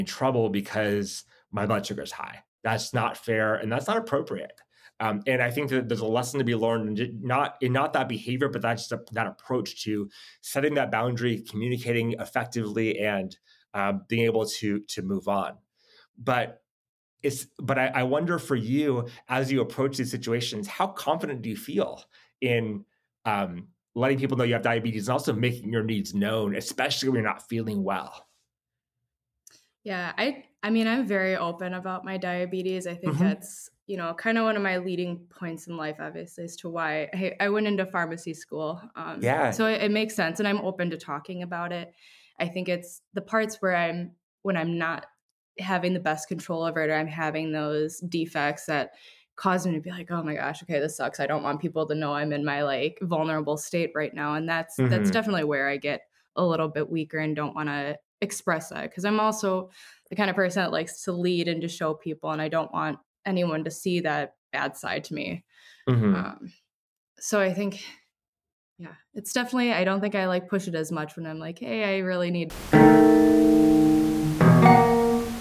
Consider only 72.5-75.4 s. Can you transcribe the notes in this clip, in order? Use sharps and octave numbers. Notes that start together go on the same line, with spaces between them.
D#3 A3
E2 B2
A#3 F#5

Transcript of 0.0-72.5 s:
in trouble because my blood sugar is high. That's not fair and that's not appropriate. Um, and I think that there's a lesson to be learned in not in not that behavior, but that's a, that approach to setting that boundary, communicating effectively, and uh, being able to to move on. But it's but I, I wonder for you as you approach these situations, how confident do you feel in um, letting people know you have diabetes and also making your needs known, especially when you're not feeling well? Yeah, I I mean, I'm very open about my diabetes. I think mm-hmm. that's, you know, kind of one of my leading points in life, obviously, as to why I, I went into pharmacy school. Um, yeah. So it, it makes sense. And I'm open to talking about it. I think it's the parts where I'm, when I'm not having the best control over it or I'm having those defects that cause me to be like, oh my gosh, okay, this sucks. I don't want people to know I'm in my like vulnerable state right now. And that's, mm-hmm. that's definitely where I get a little bit weaker and don't want to express that because I'm also the kind of person that likes to lead and to show people, and I don't want anyone to see that bad side to me. Mm-hmm. Um, so I think, yeah, it's definitely. I don't think I like push it as much when I'm like, hey, I really need